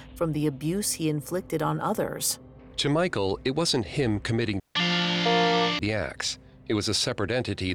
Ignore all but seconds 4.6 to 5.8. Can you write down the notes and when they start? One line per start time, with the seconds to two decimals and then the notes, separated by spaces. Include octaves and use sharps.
4.76 F3 D4 F5
5.25 A#3